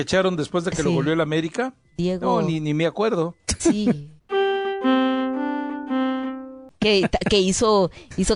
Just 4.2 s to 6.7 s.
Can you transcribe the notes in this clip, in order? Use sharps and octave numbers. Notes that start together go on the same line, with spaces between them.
G4
C4
D4
C4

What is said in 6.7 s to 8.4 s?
que, que hizo, hizo